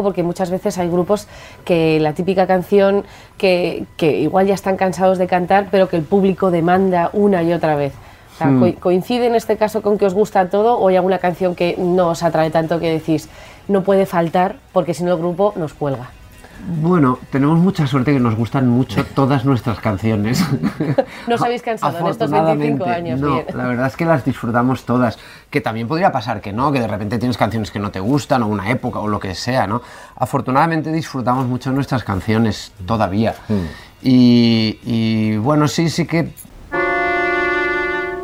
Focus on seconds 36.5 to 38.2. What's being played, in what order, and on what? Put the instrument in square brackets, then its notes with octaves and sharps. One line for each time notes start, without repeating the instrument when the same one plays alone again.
[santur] F3 F#3 C#5 [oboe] D4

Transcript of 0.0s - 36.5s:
Porque muchas veces hay grupos que la típica canción que, igual ya están cansados de cantar, pero que el público demanda una y otra vez. Hmm. ¿Coincide en este caso con que os gusta todo o hay alguna canción que no os atrae tanto que decís no puede faltar porque si no el grupo nos cuelga? Bueno, tenemos mucha suerte que nos gustan mucho todas nuestras canciones. ¿No os habéis cansado en estos 25 años? No, la verdad es que las disfrutamos todas. Que también podría pasar que no, que de repente tienes canciones que no te gustan, o una época, o lo que sea, ¿no? Afortunadamente disfrutamos mucho nuestras canciones todavía. Mm. Y, y, bueno, sí, sí que